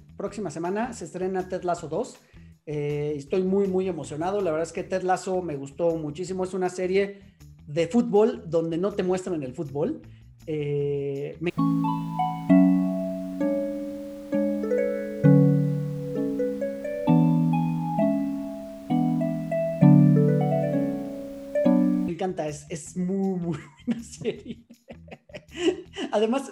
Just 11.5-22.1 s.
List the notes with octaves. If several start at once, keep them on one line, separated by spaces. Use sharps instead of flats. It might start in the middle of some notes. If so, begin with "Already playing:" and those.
E3 A3 C#4 C#6
A5
B5
F#5
F#3 C#4 E5
G#3 D4 C#5
G#3 D4 C#5
A4
B4
C#5
D3 F#3 C#4 B4
G#3 C#4 A4
B4
C#5
D5
E3 B3 D4 A5
G#5
G#3 C#4 E5
E3 G#3 B3 D4 F#5
E5
E5
D3 F#3 B3 D4 D5
A4
B4
F#5
E5
D5
G#3 C#4 C#5
D5
F#3 B3 D4 C#5